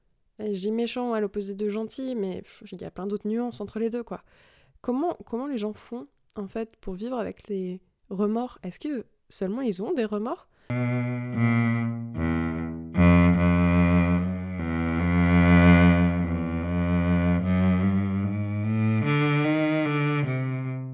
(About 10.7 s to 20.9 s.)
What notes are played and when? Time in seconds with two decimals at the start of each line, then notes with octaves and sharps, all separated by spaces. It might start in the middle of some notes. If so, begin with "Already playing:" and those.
Already playing: B2
11.35 A#2
12.16 E2
12.96 F2
13.37 F2
14.18 F#2
14.59 E2
15.00 F2
16.21 E2
16.62 F2
17.43 F#2
17.83 G2
18.24 G#2
18.64 A2
19.05 D3
19.45 D#3
19.86 D3
20.26 C3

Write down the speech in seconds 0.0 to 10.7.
je dis méchant à l'opposé de gentil, mais il y a plein d'autres nuances entre les deux, quoi. Comment, comment les gens font, en fait, pour vivre avec les remords? Est-ce que seulement ils ont des remords?